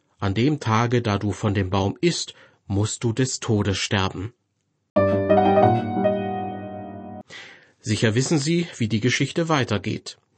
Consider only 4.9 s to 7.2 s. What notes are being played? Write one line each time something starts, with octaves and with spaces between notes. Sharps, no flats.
G2 D5
G2
G3 D#5
F#5
G3 G5
D#5
A#2 F#5
A#2
G3
D#5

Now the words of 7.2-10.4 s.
Sicher wissen Sie, wie die Geschichte weitergeht.